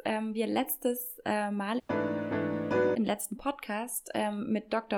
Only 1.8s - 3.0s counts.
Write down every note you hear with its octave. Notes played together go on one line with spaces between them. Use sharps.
G#2 E3 A3 D4 B4 D5
G#2 E3 A3 D4
G#2 F#3 B3 D4 B4 D5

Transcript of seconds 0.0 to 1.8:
ähm, wir letztes äh, Mal